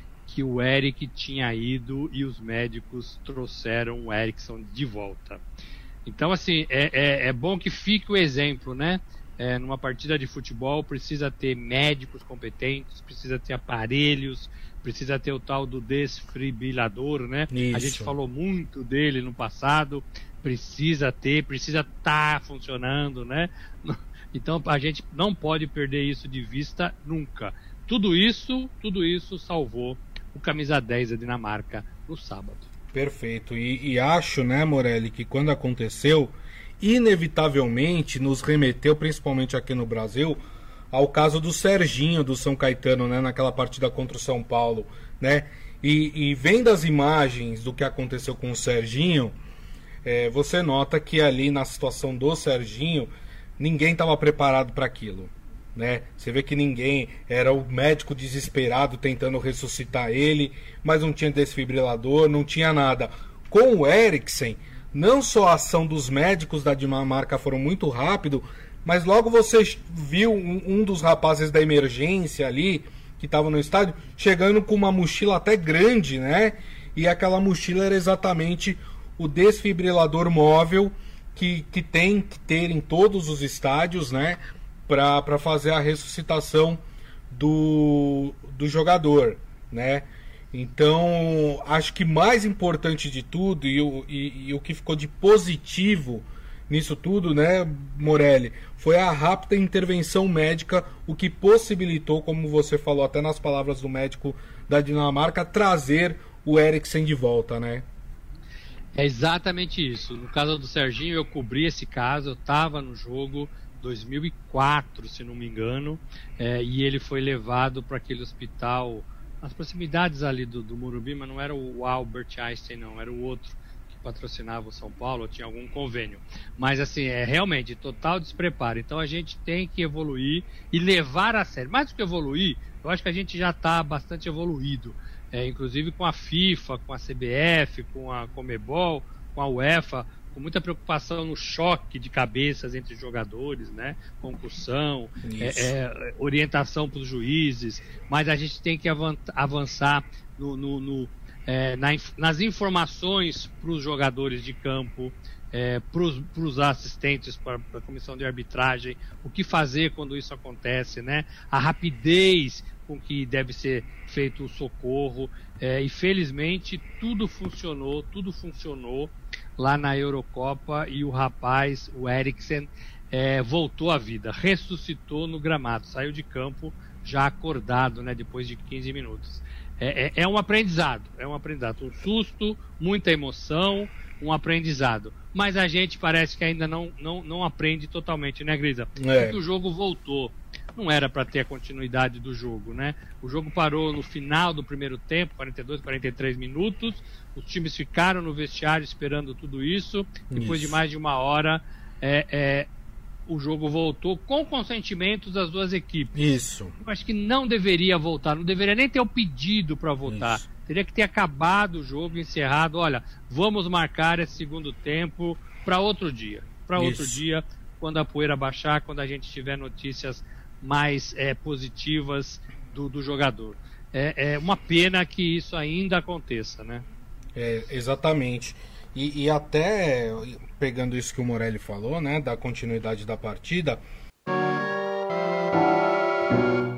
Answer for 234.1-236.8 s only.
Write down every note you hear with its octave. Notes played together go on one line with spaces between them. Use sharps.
D3 F#3 A#3 C#5
G3 A#4
F3 C5 E5
E3 F4 C#5 F#5 A5
B1 F#3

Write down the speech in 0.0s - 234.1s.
que o Eric tinha ido e os médicos trouxeram o Erickson de volta. Então, assim, é, é, é bom que fique o exemplo, né? É, numa partida de futebol precisa ter médicos competentes, precisa ter aparelhos, precisa ter o tal do desfibrilador, né? Isso. A gente falou muito dele no passado, precisa ter, precisa estar tá funcionando, né? Então a gente não pode perder isso de vista nunca. Tudo isso, tudo isso salvou o camisa 10 da Dinamarca no sábado. Perfeito. E, e acho, né, Morelli, que quando aconteceu, inevitavelmente nos remeteu, principalmente aqui no Brasil, ao caso do Serginho do São Caetano, né, naquela partida contra o São Paulo, né? E, e vendo as imagens do que aconteceu com o Serginho, é, você nota que ali na situação do Serginho, ninguém estava preparado para aquilo né? Você vê que ninguém era o médico desesperado tentando ressuscitar ele, mas não tinha desfibrilador, não tinha nada. Com o Eriksen, não só a ação dos médicos da Dinamarca foram muito rápido, mas logo você viu um, um dos rapazes da emergência ali que estava no estádio chegando com uma mochila até grande, né? E aquela mochila era exatamente o desfibrilador móvel que, que tem que ter em todos os estádios, né? Para fazer a ressuscitação do, do jogador, né? Então, acho que mais importante de tudo e o, e, e o que ficou de positivo nisso tudo, né, Morelli, foi a rápida intervenção médica, o que possibilitou, como você falou até nas palavras do médico da Dinamarca, trazer o Eriksen de volta, né? É exatamente isso. No caso do Serginho, eu cobri esse caso, eu estava no jogo, 2004, se não me engano, é, e ele foi levado para aquele hospital nas proximidades ali do, do Murubi, mas não era o Albert Einstein, não, era o outro que patrocinava o São Paulo, tinha algum convênio. Mas assim, é realmente total despreparo. Então a gente tem que evoluir e levar a sério. Mais do que evoluir, Eu acho que a gente já está bastante evoluído, é, inclusive com a FIFA, com a CBF, com a Comebol, com a UEFA, com muita preocupação no choque de cabeças entre jogadores, né? Concussão, é, é, orientação para os juízes, mas a gente tem que avançar no, no, no é, na, nas informações para os jogadores de campo, é, para os assistentes, para a comissão de arbitragem, o que fazer quando isso acontece, né? A rapidez com que deve ser feito o socorro. É, e felizmente tudo funcionou, tudo funcionou lá na Eurocopa e o rapaz, o Eriksen, é, voltou à vida, ressuscitou no gramado, saiu de campo já acordado, né, depois de 15 minutos. É, é, é, um aprendizado, é um aprendizado, um susto, muita emoção, um aprendizado. Mas a gente parece que ainda não, não, não aprende totalmente, né, Grisa? É. O jogo voltou não era para ter a continuidade do jogo, né? O jogo parou no final do primeiro tempo, 42, 43 minutos. Os times ficaram no vestiário esperando tudo isso. Depois isso. de mais de uma hora, é, é, o jogo voltou com consentimento das duas equipes. Isso. Eu acho que não deveria voltar, não deveria nem ter o pedido para voltar. Isso. Teria que ter acabado o jogo, encerrado. Olha, vamos marcar esse segundo tempo para outro dia. Para outro dia, quando a poeira baixar, quando a gente tiver notícias mais é, positivas do, do jogador. É, é, uma pena que isso ainda aconteça, né? É, exatamente. E, e, até pegando isso que o Morelli falou, né, da continuidade da partida,